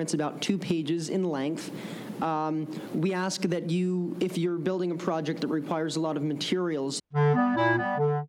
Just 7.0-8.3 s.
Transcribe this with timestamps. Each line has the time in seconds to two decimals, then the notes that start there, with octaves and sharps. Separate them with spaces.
7.13 D3
7.35 G3 B3
7.56 A#2 E4
7.77 G3 B3
7.98 D3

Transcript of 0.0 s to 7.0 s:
it's about two pages in length. Um, we ask that you, if you're building a project that requires a lot of materials,